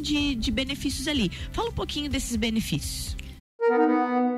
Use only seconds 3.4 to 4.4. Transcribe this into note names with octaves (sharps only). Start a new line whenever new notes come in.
A#4
B3
D#4
B3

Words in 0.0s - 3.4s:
de, de benefícios ali. Fala um pouquinho desses benefícios.